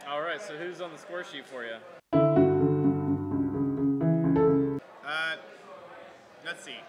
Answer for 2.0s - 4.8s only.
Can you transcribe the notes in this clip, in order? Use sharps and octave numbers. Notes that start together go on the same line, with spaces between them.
D3 E4
G2 F#4
D3
G2
G2
C#2
C#3
C#3
E3
C#2
A4
C#3